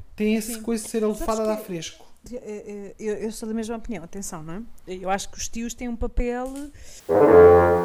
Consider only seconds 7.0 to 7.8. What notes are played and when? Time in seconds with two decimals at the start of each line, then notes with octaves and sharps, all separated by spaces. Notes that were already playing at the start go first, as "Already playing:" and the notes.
7.09 E2
7.15 G#2
7.20 D3
7.26 E2
7.31 F2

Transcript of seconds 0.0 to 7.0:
têm essa Sim. coisa de ser alefada a dar fresco. Eh, Eu, eu sou da mesma opinião, atenção, não é? Eu acho que os tios têm um papel,